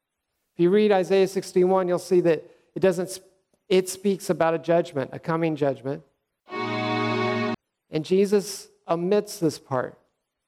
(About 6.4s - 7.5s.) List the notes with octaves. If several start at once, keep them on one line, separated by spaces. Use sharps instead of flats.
A#2 G#3 D#4 F#4